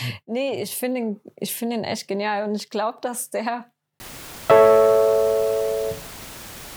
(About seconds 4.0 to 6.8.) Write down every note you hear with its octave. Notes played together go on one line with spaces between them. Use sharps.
A4 C#5 E5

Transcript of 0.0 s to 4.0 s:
Nee, ich finde ihn, ich finde ihn echt genial. Und ich glaube, dass der,